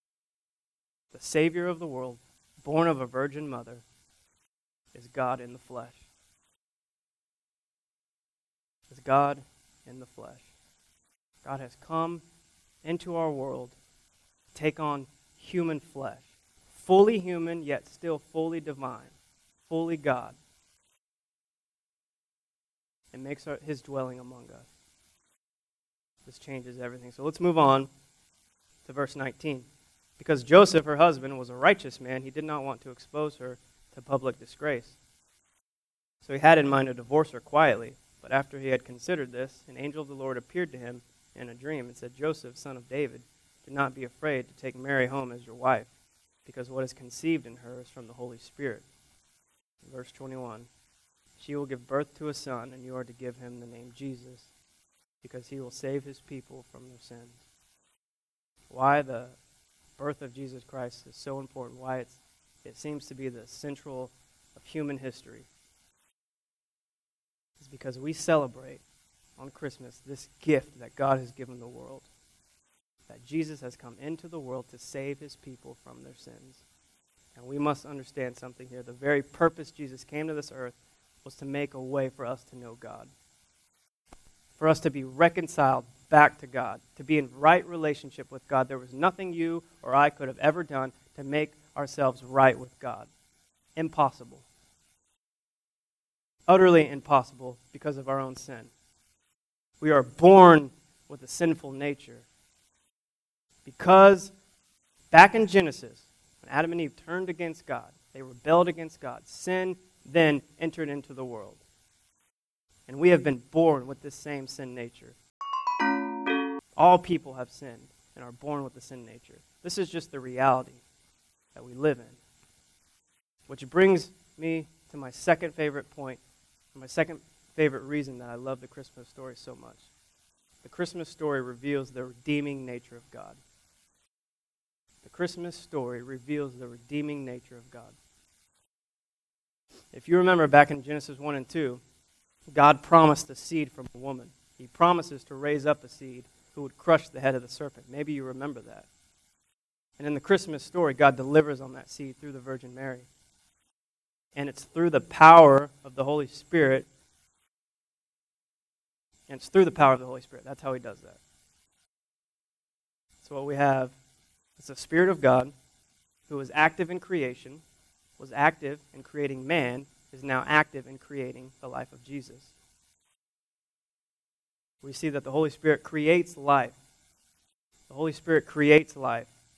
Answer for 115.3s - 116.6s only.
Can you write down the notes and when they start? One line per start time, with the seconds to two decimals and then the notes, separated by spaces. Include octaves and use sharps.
115.41 C#6
115.53 C6
115.67 B5
115.80 A3 C#4 F4 A#5
116.26 C#4 F#4 A4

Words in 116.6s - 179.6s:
All people have sinned and are born with the sin nature. This is just the reality that we live in. Which brings me to my second favorite point, my second favorite reason that I love the Christmas story so much. The Christmas story reveals the redeeming nature of God. The Christmas story reveals the redeeming nature of God. If you remember back in Genesis 1 and 2, God promised a seed from a woman. He promises to raise up a seed who would crush the head of the serpent. Maybe you remember that. And in the Christmas story, God delivers on that seed through the Virgin Mary. And it's through the power of the Holy Spirit. And it's through the power of the Holy Spirit. That's how He does that. So, what we have is the Spirit of God who was active in creation, was active in creating man, is now active in creating the life of Jesus. We see that the Holy Spirit creates life. The Holy Spirit creates life